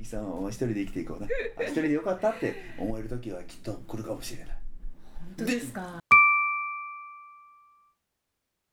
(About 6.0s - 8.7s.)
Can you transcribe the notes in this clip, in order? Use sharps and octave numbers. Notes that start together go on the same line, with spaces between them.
D6 D7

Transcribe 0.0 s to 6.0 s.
イキさんはお前一人で生きていこうな。あ一人でよかったって思える時はきっと来るかもしれないですか？